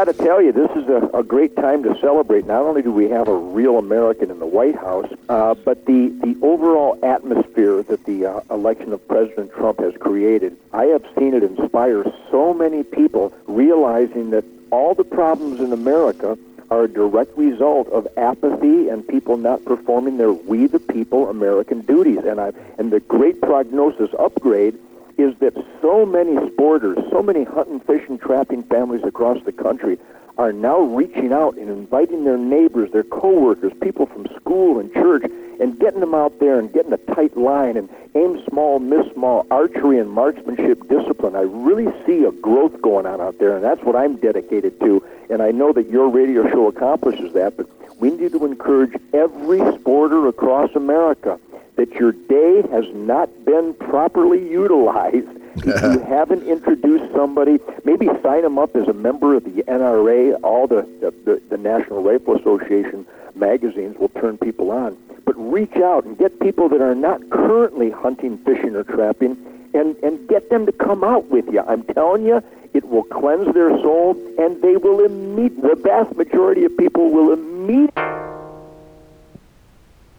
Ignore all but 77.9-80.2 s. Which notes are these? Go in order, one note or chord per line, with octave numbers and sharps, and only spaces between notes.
D#3 F4 F#4 A4 C5 D5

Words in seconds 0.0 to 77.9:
to tell you, this is a, a great time to celebrate. Not only do we have a real American in the White House, uh, but the, the overall atmosphere that the uh, election of President Trump has created. I have seen it inspire so many people realizing that all the problems in America are a direct result of apathy and people not performing their we the people American duties. And I and the great prognosis upgrade is that so many sporters, so many hunting, fishing, trapping families across the country are now reaching out and inviting their neighbors, their coworkers, people from school and church, and getting them out there and getting a tight line and aim small, miss small, archery and marksmanship discipline. I really see a growth going on out there, and that's what I'm dedicated to. And I know that your radio show accomplishes that, but we need to encourage every sporter across America that your day has not been properly utilized if you haven't introduced somebody, maybe sign them up as a member of the NRA. All the, the, the National Rifle Association magazines will turn people on. But reach out and get people that are not currently hunting, fishing, or trapping and, and get them to come out with you. I'm telling you, it will cleanse their soul, and they will immediately, the vast majority of people will immediately